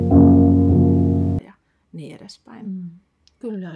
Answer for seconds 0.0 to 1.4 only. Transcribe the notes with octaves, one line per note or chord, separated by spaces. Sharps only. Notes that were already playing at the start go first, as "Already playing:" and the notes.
Already playing: F#2 C#3 F3 A#3
F#2 C#3 F3 A#3
F#2 C#3 F3 A#3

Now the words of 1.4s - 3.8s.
ja niin edespäin. Mm. Kyllä,